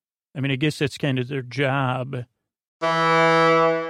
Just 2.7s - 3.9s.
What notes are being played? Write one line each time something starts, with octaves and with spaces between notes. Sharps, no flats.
E3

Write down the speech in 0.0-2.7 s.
I mean, I guess that's kind of their job,